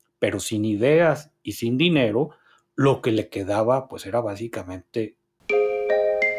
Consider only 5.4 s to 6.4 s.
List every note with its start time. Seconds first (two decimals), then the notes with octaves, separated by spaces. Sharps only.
5.49 G#4 C5 F5 D7
5.89 C5 D#5 G5
6.22 C7